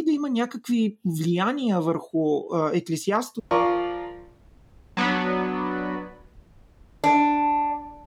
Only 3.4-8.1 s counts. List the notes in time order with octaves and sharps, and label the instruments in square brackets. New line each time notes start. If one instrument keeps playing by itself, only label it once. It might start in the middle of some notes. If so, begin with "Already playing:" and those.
[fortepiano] F3 F4 A#4 D5 C#6
[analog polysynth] F#3 B3 D4 B4
[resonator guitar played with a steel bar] D4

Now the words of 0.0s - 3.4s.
да има някакви влияния върху еклесиаста